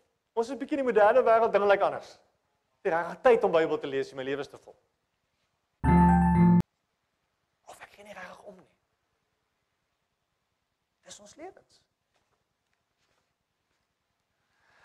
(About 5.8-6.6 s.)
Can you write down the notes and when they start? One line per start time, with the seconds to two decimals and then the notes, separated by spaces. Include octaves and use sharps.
5.84 D2 C3 F3 A5
5.97 A5
6.09 G5
6.22 A5
6.35 A2 F3 A5